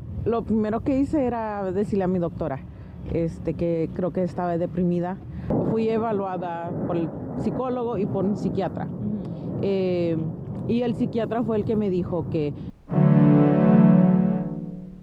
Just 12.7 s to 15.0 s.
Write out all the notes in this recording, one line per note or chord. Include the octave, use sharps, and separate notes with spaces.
D3 E3 F#3 A3